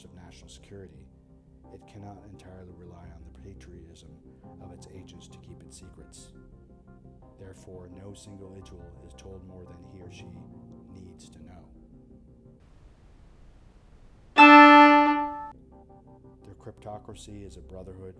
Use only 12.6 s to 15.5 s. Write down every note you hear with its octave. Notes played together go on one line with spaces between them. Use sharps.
D4 A5 E6